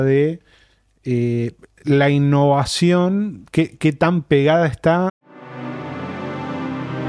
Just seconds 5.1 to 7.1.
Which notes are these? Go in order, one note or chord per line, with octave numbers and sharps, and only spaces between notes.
C3 D#3 F#3 B3 D4
F#2 C#3 F#3 A3 C4 D4
G2 E3 G3 C4
F2 C3 D#3 G3 C4 D#4